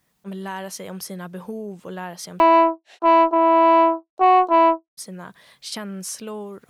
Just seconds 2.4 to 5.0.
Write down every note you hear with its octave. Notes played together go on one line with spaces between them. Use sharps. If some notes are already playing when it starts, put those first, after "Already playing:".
Already playing: E4
E4
E4
F#4
E4